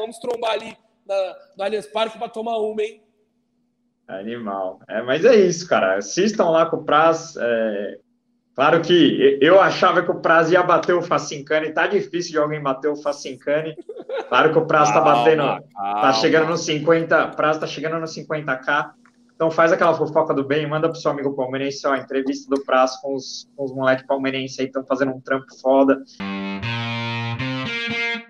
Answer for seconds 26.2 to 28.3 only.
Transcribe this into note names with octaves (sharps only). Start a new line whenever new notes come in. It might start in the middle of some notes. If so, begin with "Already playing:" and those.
Already playing: G2
A#2
C3
A#3
A#3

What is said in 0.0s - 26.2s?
Vamos trombar ali na, no Allianz Parque para tomar uma, hein? Animal. É, mas é isso, cara. Assistam lá com o Praz. É... Claro que eu achava que o Praz ia bater o Facincani. Tá difícil de alguém bater o Facincani. Claro que o Praz tá batendo. Calma. Tá chegando nos 50. O Praz tá chegando nos 50k. Então faz aquela fofoca do bem, manda pro seu amigo palmeirense, ó, entrevista do prazo com os, com os moleques palmeirenses aí, estão fazendo um trampo foda,